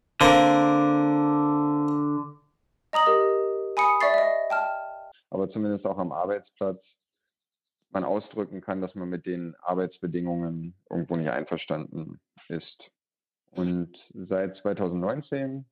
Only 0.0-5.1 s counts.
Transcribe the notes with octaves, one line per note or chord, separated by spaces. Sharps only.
D3 A#3 C4 A#4
D#5 A#5 D#6 F#7
G4 A#4 D#5
G#5 B5 D#6 C#7
D5 E5 C#6 A6 C7
D#5 E5
G5 A5 F6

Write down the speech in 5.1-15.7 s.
Aber zumindest auch am Arbeitsplatz man ausdrücken kann, dass man mit den Arbeitsbedingungen irgendwo nicht einverstanden ist. Und seit 2019